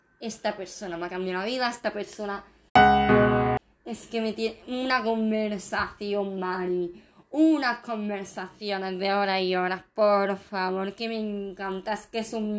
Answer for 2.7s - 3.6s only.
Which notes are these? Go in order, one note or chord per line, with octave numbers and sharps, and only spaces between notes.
C#2 F#5
B2 G#3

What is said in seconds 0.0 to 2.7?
esta persona me ha cambiado la vida, esta persona